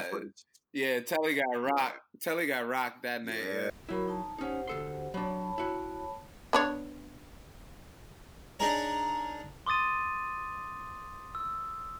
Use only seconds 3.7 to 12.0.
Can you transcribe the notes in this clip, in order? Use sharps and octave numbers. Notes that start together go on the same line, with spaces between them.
F#3 E4 F#4 A#4 B5
D#4 A5 A#5
C#4 D#4 G4 C5 F#5
D2 A4 C6
F#3 D4 C#5 A5 B5
E4 F#4
B3 D4 C#5
D4 D#4 G#4 A#4 C#5
C6 D6 D#6 A6 D#7
E6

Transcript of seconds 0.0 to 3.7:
got- footage. Yeah, Telly got rocked. Telly got rocked that night. Yeah,